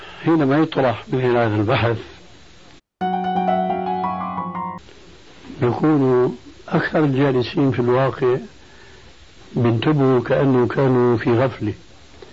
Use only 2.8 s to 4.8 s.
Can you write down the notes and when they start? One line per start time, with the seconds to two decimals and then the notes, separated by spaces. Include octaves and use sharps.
3.01 F#3 F#5
3.13 G5
3.24 F#5
3.35 F#3 G5
3.47 E5 F#5
3.70 F#3 F5 G5
3.86 F#5 G#5
4.03 F#3 B5 C#6
4.20 C6 D6
4.37 F3 B5 C#6
4.55 A#5 C6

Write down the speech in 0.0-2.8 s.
حينما يطرح مثل هذا البحث